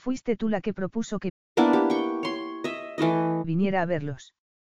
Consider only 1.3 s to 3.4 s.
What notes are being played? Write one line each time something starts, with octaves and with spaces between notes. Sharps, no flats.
A#3 B3 D4 E4
G4
G5 C#6
C#5 C6
D#5 E5
E3 A3 E4 D#5